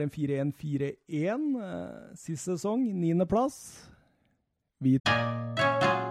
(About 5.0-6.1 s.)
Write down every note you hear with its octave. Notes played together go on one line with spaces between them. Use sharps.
A#2 A#3 A#4 D5 D#5 G#5
C#4 C#5 E5
F#3 F4 G#4